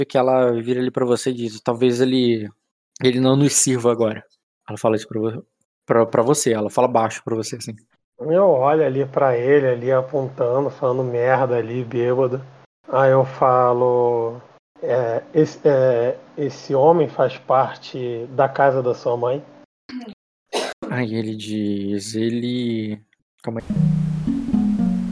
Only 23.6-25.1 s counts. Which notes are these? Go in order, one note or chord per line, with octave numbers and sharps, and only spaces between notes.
G#3
D#3 F#3
A#3 C#4
C#4
G#3 B3
F#3 A#3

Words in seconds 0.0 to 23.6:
que ela vira ali pra você e diz, talvez ele ele não nos sirva agora. Ela fala isso pra, pra, pra você, ela fala baixo pra você, assim. Eu olho ali pra ele, ali apontando, falando merda ali, bêbado. Aí eu falo. É, esse, é, esse homem faz parte da casa da sua mãe. Aí ele diz, ele. Calma